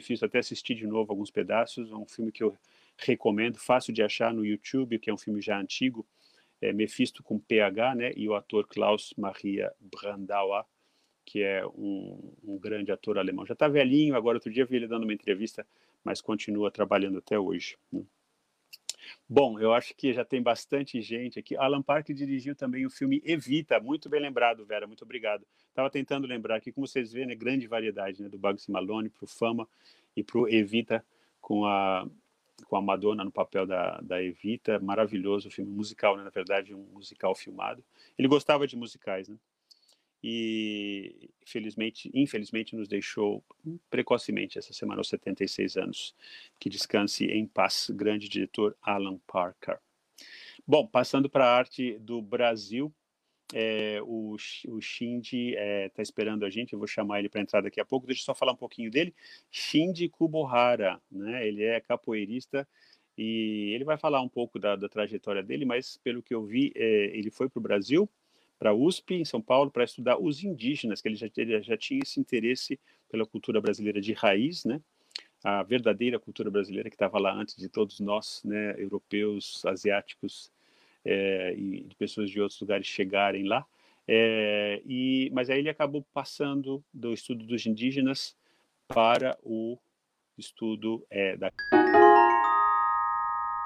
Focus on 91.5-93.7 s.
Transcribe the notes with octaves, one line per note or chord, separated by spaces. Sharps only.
G#6
D#4 F#4 G#5
A#6
F4 G#4
C6
A#5
C#7
D#6